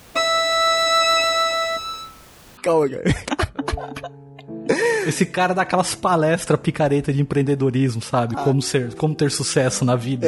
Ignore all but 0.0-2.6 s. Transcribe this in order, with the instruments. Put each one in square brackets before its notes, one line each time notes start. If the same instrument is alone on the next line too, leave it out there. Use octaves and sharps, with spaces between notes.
[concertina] E5 [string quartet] E6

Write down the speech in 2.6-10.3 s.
Calma, cara. Esse cara dá aquelas palestras picareta de empreendedorismo, sabe? Como ser, como ter sucesso na vida.